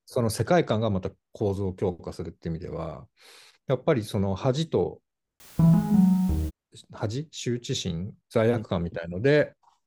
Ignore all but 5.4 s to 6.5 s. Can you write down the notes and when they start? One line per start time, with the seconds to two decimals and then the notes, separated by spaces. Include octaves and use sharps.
5.59 E3
5.73 G#3
5.94 F#3
6.29 D#2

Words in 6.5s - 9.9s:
恥、羞恥心、罪悪感みたいので、